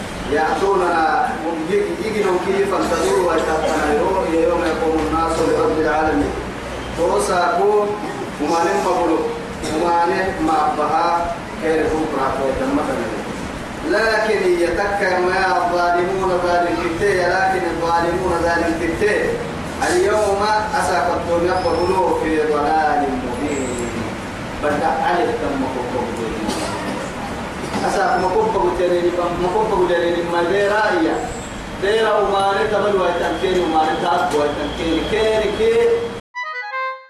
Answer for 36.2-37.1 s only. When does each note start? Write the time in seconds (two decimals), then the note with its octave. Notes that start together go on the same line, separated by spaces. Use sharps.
36.35 B5
36.45 D#5
36.54 B4
36.63 G#5
36.72 C5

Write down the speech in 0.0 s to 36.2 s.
يأتوننا يجي كيف؟ تدور ويتبقى يوم يقوم الناس لرب العالمين. توسا كون وما نم بقولو وما نم ما بها كير لكن يتكر ما الظالمون ظالم كتير لكن الظالمون ظالم كتير اليوم أساقطون يقبلوا في ضلال مبين. بدأ عليك تم أساق مقبول تريني مقبول تريني ما ديرايا ديرا وما نتبل ويتنكين وما نتعب ويتنكين كيري كيري